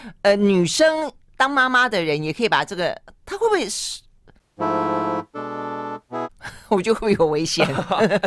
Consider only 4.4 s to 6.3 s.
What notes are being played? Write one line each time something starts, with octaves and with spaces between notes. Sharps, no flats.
G#2 F3 A3 E4
B2 G#3 D4 A4
B2 B3 E4 G#4